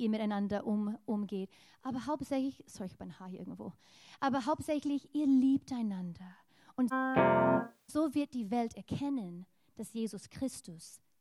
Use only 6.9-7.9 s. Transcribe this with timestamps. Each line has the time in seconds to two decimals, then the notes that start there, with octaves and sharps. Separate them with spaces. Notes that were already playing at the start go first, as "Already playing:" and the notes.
Already playing: C4
7.16 F2 C3 G3 A#3